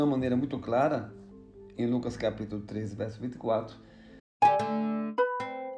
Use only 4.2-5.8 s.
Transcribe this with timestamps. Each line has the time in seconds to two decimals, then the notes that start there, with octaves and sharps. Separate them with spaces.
4.42 D3 G4 G#5
4.59 D3 A3
5.18 B4 B5
5.40 C4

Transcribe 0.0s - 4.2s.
uma maneira muito clara, em Lucas capítulo 13, verso 24,